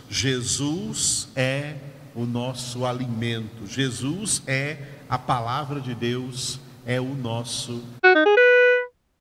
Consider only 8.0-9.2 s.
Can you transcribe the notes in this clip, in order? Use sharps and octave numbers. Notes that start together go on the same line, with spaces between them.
F#4
D#4
G#4
B4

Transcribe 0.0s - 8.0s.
Jesus é o nosso alimento, Jesus é a palavra de Deus, é o nosso